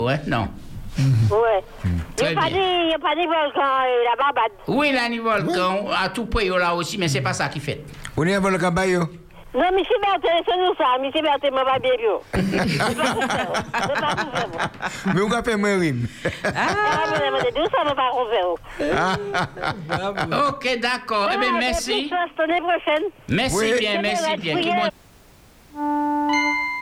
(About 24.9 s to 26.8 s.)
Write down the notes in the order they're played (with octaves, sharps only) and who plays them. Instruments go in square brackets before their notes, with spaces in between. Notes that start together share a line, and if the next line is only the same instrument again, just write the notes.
[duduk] D4
[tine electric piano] B5 C7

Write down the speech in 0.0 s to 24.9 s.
hein? non. Ouais. Il n'y a pas y a pas dit volcan et la babade. Oui, là, ni volcan, à tout près là aussi, mais c'est pas ça qui fait. On est un volcan bayo. Monsieur Berthe, laissez-nous ça. Monsieur Berthe, moi, pas bien, bio. Mais vous avez moi rime. Ah, mais vous avez ça, moi, pas couvert. Ok, d'accord. Eh bien, merci. L'année prochaine. Merci Oui. bien, merci bien. Que Priez- mon